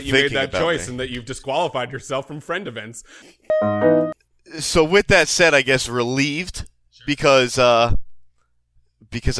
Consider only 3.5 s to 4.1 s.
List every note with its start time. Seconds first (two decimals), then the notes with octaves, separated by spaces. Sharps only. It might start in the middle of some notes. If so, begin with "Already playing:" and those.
Already playing: D#5
3.61 G#2
3.81 E3 B3 D#4